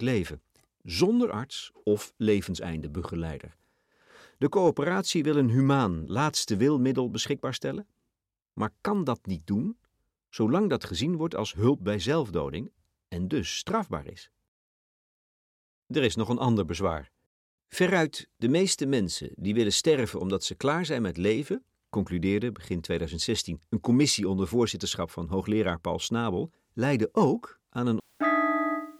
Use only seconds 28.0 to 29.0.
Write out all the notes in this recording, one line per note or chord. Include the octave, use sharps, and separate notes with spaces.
D4 D#4 E5 D#6 G#6 B6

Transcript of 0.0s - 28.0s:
leven, zonder arts of levenseindebegeleider. De coöperatie wil een humaan laatste wilmiddel beschikbaar stellen, maar kan dat niet doen, zolang dat gezien wordt als hulp bij zelfdoding en dus strafbaar is. Er is nog een ander bezwaar. Veruit de meeste mensen die willen sterven omdat ze klaar zijn met leven, concludeerde begin 2016 een commissie onder voorzitterschap van hoogleraar Paul Snabel, lijden ook aan een